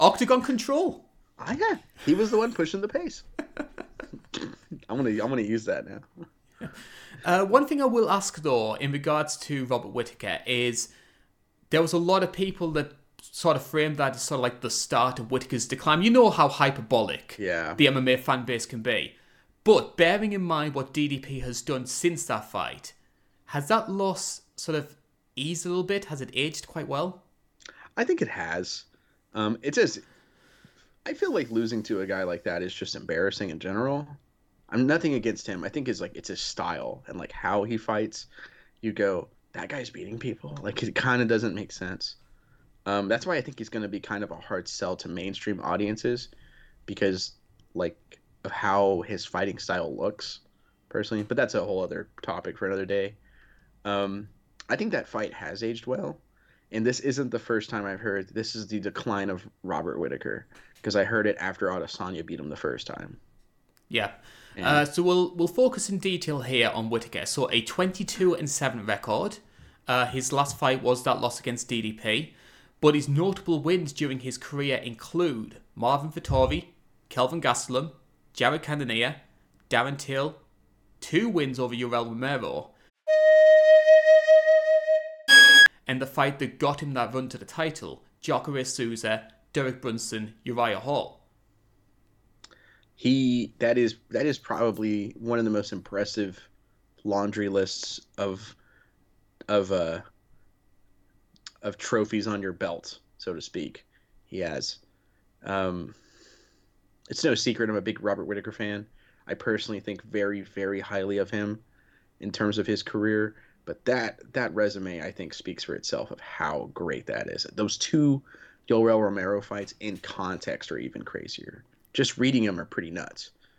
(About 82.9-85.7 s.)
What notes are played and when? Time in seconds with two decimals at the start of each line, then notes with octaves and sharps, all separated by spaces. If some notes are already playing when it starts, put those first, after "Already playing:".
83.07 D#5
85.29 G#6